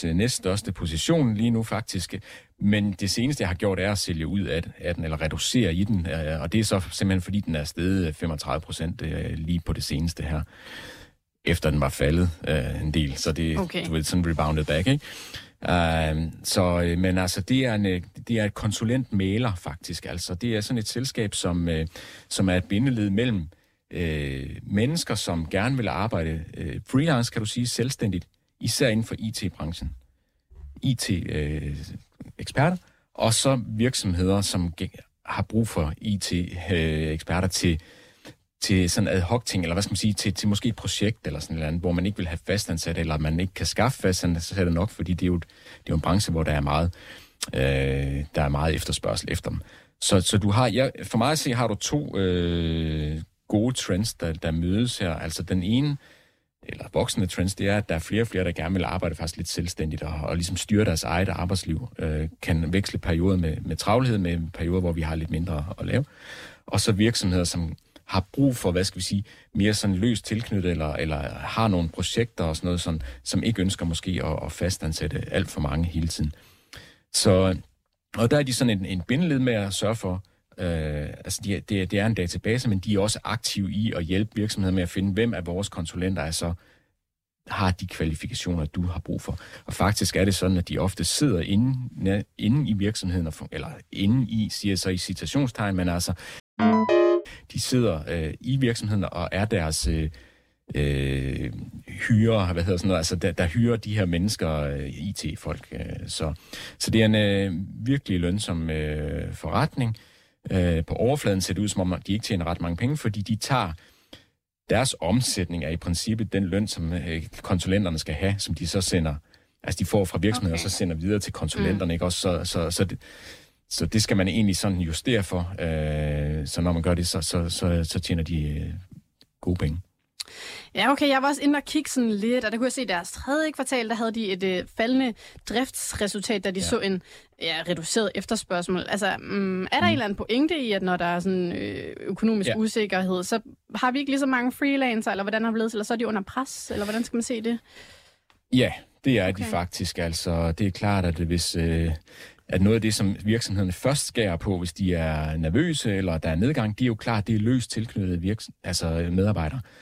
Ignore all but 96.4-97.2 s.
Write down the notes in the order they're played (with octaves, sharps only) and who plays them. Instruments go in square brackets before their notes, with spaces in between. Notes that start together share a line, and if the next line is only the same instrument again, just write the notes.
[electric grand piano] G#2 F5 [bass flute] A3
[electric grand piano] B5
[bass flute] F4 [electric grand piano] G#4 D5 D#5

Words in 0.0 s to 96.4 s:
øh, næststørste position lige nu faktisk. Men det seneste, jeg har gjort, er at sælge ud af, af den, eller reducere i den. Øh, og det er så simpelthen, fordi den er steget 35 procent øh, lige på det seneste her efter den var faldet øh, en del. Så det okay. du ved, sådan rebounded back, ikke? Uh, så, øh, men altså, det er, en, øh, det er et konsulentmaler faktisk. Altså, det er sådan et selskab, som, uh, som er et bindeled mellem øh, mennesker, som gerne vil arbejde øh, freelance, kan du sige, selvstændigt, især inden for IT-branchen. IT-eksperter, øh, og så virksomheder, som har brug for IT-eksperter øh, til, til sådan ad hoc ting, eller hvad skal man sige, til, til måske et projekt eller sådan noget, hvor man ikke vil have fastansatte, eller man ikke kan skaffe fastansatte nok, fordi det er jo, det er jo en branche, hvor der er meget, øh, der er meget efterspørgsel efter dem. Så, så du har, ja, for mig at se, har du to øh, gode trends, der, der mødes her. Altså den ene, eller voksende trends, det er, at der er flere og flere, der gerne vil arbejde faktisk lidt selvstændigt og, og ligesom styre deres eget arbejdsliv. Øh, kan veksle perioder med, med travlhed med perioder, hvor vi har lidt mindre at lave. Og så virksomheder, som har brug for, hvad skal vi sige, mere sådan løst tilknyttet, eller, eller har nogle projekter og sådan noget, sådan, som ikke ønsker måske at, at fastansætte alt for mange hele tiden. Så, og der er de sådan en, en bindeled med at sørge for, øh, altså de, det, det er en database, men de er også aktive i at hjælpe virksomheder med at finde, hvem af vores konsulenter er så har de kvalifikationer, du har brug for. Og faktisk er det sådan, at de ofte sidder inde, inde i virksomheden, eller inde i, siger så i citationstegn, men altså,